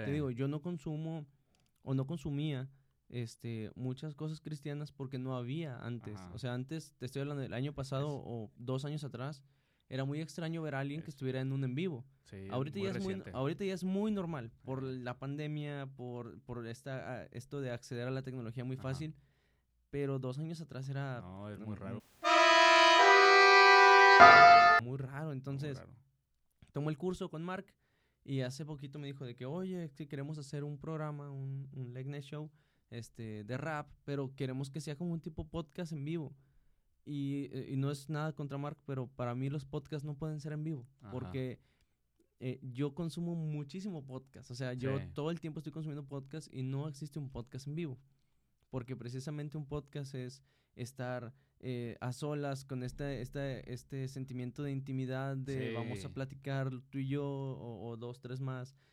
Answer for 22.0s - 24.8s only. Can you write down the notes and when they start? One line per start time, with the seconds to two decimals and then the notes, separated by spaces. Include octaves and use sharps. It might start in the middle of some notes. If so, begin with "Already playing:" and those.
22.25 E4 F4 D#5
22.99 F#4 G4 B4
24.20 A4 F5 D#6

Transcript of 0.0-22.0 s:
te digo, yo no consumo o no consumía este muchas cosas cristianas porque no había antes. Ajá. O sea, antes, te estoy hablando del año pasado Es- o dos años atrás, era muy extraño ver a alguien que Es- estuviera en un en vivo. Sí, ahorita, ya es muy, reciente. ahorita ya es muy normal por la pandemia, por, por esta, ah, esto de acceder a la tecnología muy Ajá. fácil. Pero dos años atrás era No, muy raro.